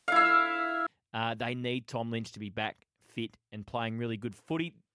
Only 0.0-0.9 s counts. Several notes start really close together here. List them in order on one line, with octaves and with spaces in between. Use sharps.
F5 E4 E5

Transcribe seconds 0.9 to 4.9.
Uh, they need Tom Lynch to be back fit and playing really good footy.